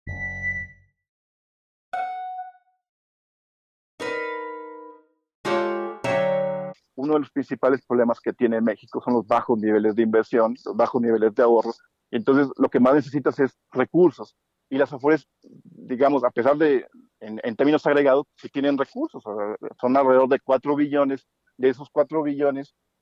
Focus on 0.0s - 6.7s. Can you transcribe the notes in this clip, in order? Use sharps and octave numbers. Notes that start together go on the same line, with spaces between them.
F#1 B6
F#5
D#4 A#4 B4
G#3 F4 G4 A4 C#5
D3 F#3 C#5 E5 G5 A#5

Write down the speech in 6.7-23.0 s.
uno de los principales problemas que tiene México son los bajos niveles de inversión, los bajos niveles de ahorro. Entonces, lo que más necesitas es recursos. Y las AFORES, digamos, a pesar de, en, términos agregados, si tienen recursos, son alrededor de 4 billones, de esos 4 billones,